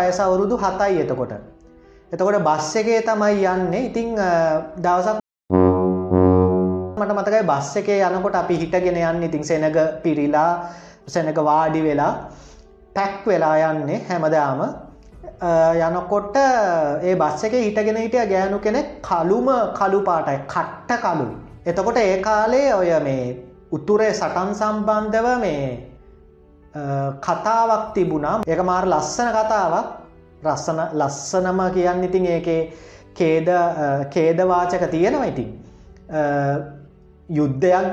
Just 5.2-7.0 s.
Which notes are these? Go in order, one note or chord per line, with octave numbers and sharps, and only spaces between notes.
F#2
F#2